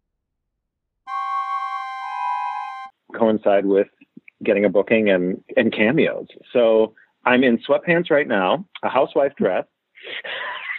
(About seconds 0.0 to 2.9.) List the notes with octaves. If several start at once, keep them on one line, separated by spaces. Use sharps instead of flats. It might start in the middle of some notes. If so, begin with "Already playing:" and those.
G5 C6 C#6
G#5 B5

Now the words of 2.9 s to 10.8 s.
coincide with getting a booking and, and cameos. So I'm in sweatpants right now, a housewife dress,